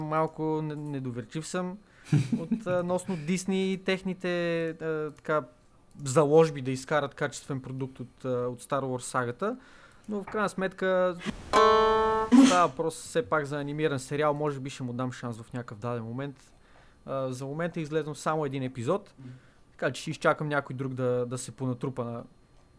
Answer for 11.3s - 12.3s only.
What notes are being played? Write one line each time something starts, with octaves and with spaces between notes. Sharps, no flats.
G#3 A3